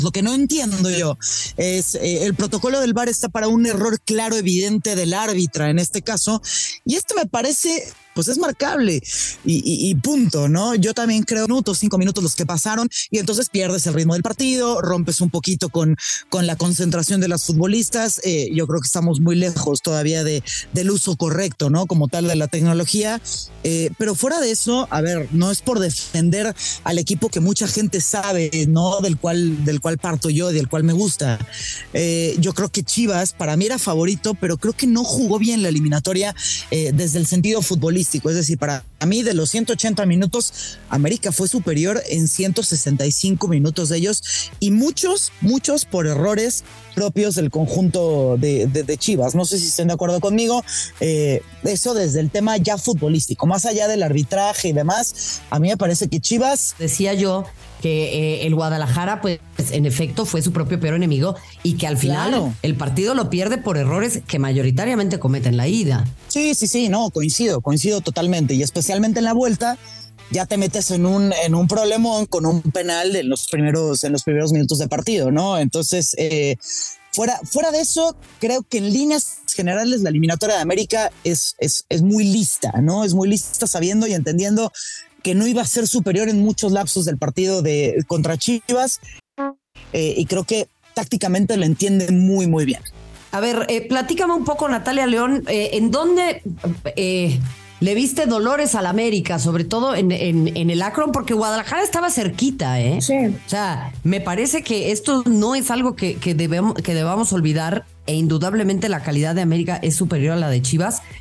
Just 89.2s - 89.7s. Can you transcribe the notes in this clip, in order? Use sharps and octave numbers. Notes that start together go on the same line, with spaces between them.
C#4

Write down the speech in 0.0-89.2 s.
Lo que no entiendo yo es eh, el protocolo del VAR está para un error claro, evidente del árbitra en este caso, y este me parece pues es marcable y, punto, ¿no? Yo también creo minutos, cinco minutos los que pasaron y entonces pierdes el ritmo del partido, rompes un poquito con, con la concentración de las futbolistas. Eh, yo creo que estamos muy lejos todavía de, del uso correcto, ¿no? Como tal de la tecnología. Eh, pero fuera de eso, a ver, no es por defender al equipo que mucha gente sabe, ¿no? Del cual, del cual parto yo y del cual me gusta. Eh, yo creo que Chivas para mí era favorito, pero creo que no jugó bien la eliminatoria desde el sentido futbolístico es decir, para mí de los 180 minutos, América fue superior en 165 minutos de ellos y muchos, muchos por errores propios del conjunto de, Chivas. No sé si estén de acuerdo conmigo. Eh, eso desde el tema ya futbolístico, más allá del arbitraje y demás, a mí me parece que Chivas... Decía yo que eh, el Guadalajara, pues en efecto, fue su propio peor enemigo y que al final el partido lo pierde por errores que mayoritariamente cometen la ida. Sí, sí, sí, no, coincido, coincido totalmente y especialmente en la vuelta ya te metes en un, en un problemón con un penal en los primeros, en los primeros minutos de partido, ¿no? Entonces, eh, fuera, fuera de eso, creo que en líneas generales la eliminatoria de América es, es, es muy lista, ¿no? Es muy lista sabiendo y entendiendo que no iba a ser superior en muchos lapsos del partido de contra Chivas